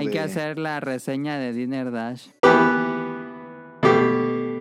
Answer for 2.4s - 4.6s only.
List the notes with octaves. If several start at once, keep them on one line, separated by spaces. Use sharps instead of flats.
E3 B3 G4 B4
B2 A3 G4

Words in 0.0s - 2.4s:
Hay que hacer la reseña de Dinner Dash.